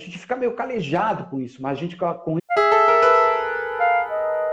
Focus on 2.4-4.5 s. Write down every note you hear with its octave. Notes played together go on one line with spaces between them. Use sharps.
F5
G#4 E5
A4
A#4
B4
F5
D#5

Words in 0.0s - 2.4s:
gente fica meio calejado com isso, mas a gente com